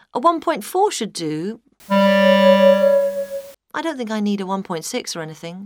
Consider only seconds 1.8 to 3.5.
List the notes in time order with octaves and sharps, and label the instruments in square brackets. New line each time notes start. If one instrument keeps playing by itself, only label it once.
[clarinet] G3 [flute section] C#5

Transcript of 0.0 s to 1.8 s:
A 1.4 should do.